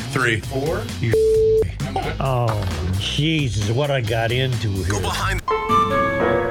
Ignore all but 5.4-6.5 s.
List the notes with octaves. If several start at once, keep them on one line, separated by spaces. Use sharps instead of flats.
A4 C6
B1 G2 A#3 D6
C2 F2 B2 C#5
A#2 A#3 B3